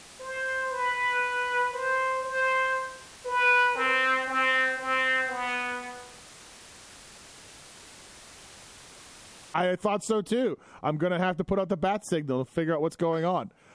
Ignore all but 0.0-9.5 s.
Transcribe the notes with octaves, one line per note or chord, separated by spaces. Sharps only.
C5
B4
C5
C5
B4
C4
C4
C4
B3